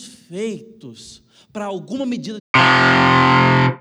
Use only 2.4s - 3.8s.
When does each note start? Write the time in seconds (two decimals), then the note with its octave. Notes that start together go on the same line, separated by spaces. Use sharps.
2.55 C3 F3